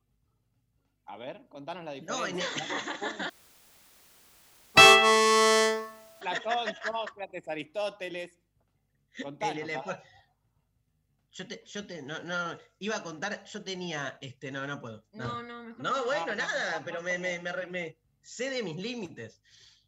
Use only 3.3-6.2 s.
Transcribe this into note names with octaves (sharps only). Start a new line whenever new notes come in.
A3 G4 E5
A3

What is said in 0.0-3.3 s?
A ver, contanos la No, en diferencia.